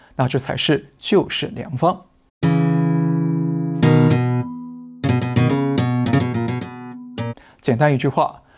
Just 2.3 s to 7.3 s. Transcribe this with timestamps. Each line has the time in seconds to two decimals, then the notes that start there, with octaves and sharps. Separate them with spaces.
2.43 C#3 E3
3.82 B2 D#3
4.10 B2
5.04 C#3
5.09 B2
5.21 B2
5.36 B2 D#3
5.49 C#3
5.78 B2
6.06 A#2
6.13 C#3
6.20 B2
6.34 A#2
6.48 B2
6.61 B2
7.18 A#2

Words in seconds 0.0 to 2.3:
那这才是救市良方。